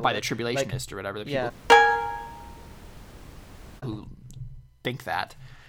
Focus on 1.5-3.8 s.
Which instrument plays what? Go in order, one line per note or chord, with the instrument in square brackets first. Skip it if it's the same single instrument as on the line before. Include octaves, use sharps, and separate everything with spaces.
[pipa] A#4 G#5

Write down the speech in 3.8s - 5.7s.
who think that.